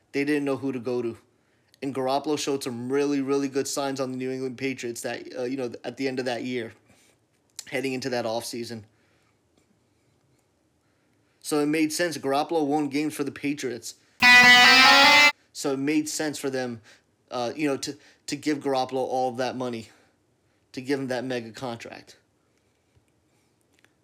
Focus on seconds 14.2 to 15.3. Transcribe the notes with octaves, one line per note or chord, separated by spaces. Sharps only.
B3
B3
C4
C#4
D4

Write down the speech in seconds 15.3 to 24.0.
so it made sense for them, uh, you know, to to give Garoppolo all of that money, to give him that mega contract.